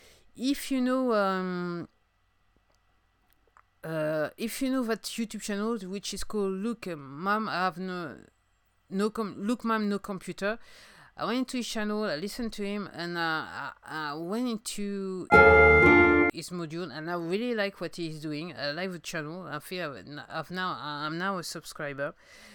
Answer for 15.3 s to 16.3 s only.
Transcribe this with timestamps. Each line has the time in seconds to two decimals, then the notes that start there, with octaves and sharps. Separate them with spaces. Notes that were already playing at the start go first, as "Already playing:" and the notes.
15.32 D#2 A4 F5 G#5
15.82 D4 F4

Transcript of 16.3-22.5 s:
his module, and I really like what he's doing. I like the channel. I feel I've now I'm now a subscriber.